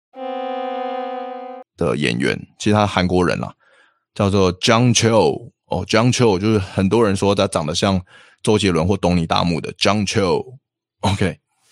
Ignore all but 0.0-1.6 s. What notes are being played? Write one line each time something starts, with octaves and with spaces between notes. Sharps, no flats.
B3 C4